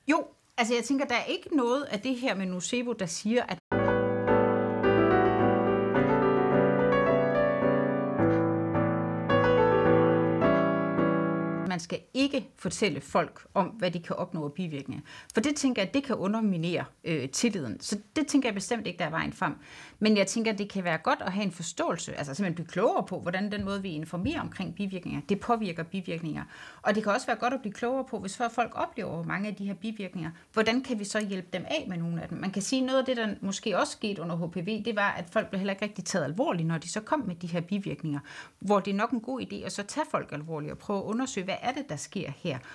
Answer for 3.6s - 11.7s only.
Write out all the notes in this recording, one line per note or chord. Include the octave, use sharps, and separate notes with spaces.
A2 G3 B3 B4
C#5
B4
A2 G3 B3 A4
A2 G3 B3 G4
E4
F#4
F#4
A2 G3 B3 F#4
G4
C#3 G3 B3 B4
A4
G4
F#4
C#3 G3 B3
G4
B4
C#5
C#3 G3 B3 E5
D5
C#3 G3 B3
A2 E3 B3
A2 E3 B3 D5
A2 E3 B3 C#5
B4
A4
G4
A2 E3 B3
E3 G3 C#4 E5
E3 G3 C#4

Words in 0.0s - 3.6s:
Jo, Altså jeg tænker, der er ikke noget af det her med nocebo, der siger, at